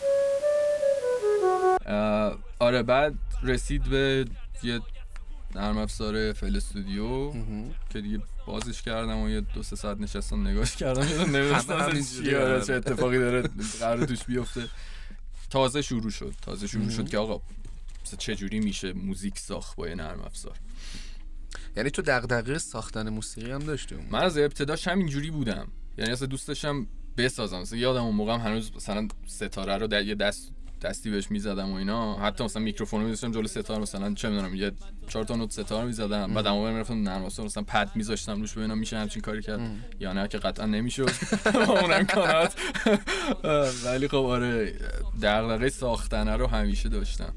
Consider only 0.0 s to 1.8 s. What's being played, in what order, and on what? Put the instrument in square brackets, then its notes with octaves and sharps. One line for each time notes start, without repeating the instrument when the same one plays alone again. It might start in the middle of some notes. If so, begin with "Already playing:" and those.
[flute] C#5
D5
C#5
C#5
B4
G#4
F#4
F#4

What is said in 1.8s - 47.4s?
آره بعد رسید به یه نرم افزار فل استودیو. که دیگه بازش کردم و یه دو سه ساعت نشستم نگاش کردم. نمی‌دونستم چیه، آره، آره. چه اتفاقی داره قرار توش بیفته. تازه شروع شد. تازه شروع شد که آقا چه جوری میشه موزیک ساخت با یه نرم افزار؟ یعنی تو دغدغه ساختن موسیقی هم داشتی من از ابتداش همین جوری بودم. یعنی اصلا دوست داشتم بسازم. مثلا یادم اون موقع هم هنوز مثلا ستاره رو در یه دست دستی بهش می‌زدم و اینا. حتی مثلا میکروفون رو میذاشتم جلو ستاره مثلا چه می‌دونم یه چهار تا نوت ستاره می‌زدم. بعد اما می‌رفتم نرم افزار مثلا پد میذاشتم روش ببینم میشه همچین کاری کرد. یا نه که قطعا نمی‌شد. با اون امکانات ولی خب آره دغدغه ساختنه رو همیشه داشتم.